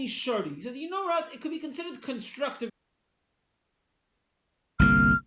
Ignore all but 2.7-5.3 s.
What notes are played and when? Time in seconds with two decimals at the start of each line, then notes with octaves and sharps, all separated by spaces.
4.79 G1 C2 A#3 F6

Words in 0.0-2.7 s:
mishori. He says, you know what? It could be considered constructive